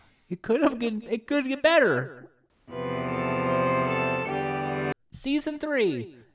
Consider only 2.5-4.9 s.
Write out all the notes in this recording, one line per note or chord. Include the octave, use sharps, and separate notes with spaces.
E2 C3 F3 B4
A4
C5
A4
E2 D3 G3 G4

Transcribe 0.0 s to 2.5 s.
It could have get, it could get better.